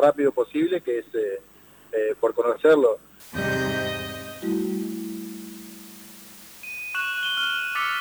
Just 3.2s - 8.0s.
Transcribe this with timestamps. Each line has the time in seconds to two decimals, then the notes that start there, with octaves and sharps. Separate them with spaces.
3.35 E2 G#2 C3 G3 D#5 G6
4.42 G3 A3 E4 F#4
6.63 D#7
6.94 C#6 F#6 D#7 E7 F#7
7.23 D#7 E7 G7
7.37 F6
7.75 D6 E6 A6 B6 C#7 F7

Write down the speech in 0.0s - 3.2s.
rápido posible, que es eh, eh, por conocerlo.